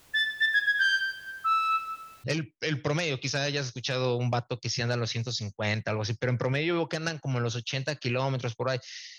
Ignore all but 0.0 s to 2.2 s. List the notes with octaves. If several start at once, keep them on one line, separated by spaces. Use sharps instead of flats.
A6
A6
G#6
G#6
G6
E6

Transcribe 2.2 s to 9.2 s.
El, el, promedio, quizá hayas escuchado un vato que sí anda a los 150, algo así, pero en promedio veo que andan como en los 80 kilómetros por ahí.